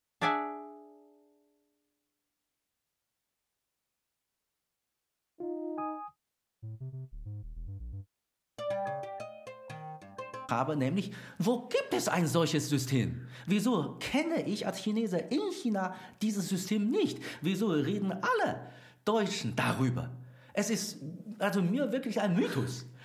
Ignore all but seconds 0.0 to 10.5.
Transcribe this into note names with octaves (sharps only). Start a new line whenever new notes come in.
D4 G#4 D5 E5 F#5 G#5
D#4 F4
G#5 D#6
A2
C3
C3
D1
G#2
D#1
E1
G2
A#1
G2
D5
G3
C#3
G4
D#5
C5
D#3
G2
C5
C4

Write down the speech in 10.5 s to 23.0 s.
habe, nämlich, wo gibt es ein solches System? Wieso kenne ich als Chinese in China dieses System nicht? Wieso reden alle Deutschen darüber? Es ist also mir wirklich ein Mythos.